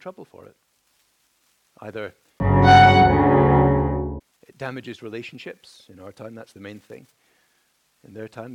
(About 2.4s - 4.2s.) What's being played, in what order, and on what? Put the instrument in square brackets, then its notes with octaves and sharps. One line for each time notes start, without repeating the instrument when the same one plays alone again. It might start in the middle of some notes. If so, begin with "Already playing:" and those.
Already playing: [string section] G1 F#2 C#3 F#3
F#5
D2 C#3 F#3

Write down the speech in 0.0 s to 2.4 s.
trouble for it. Either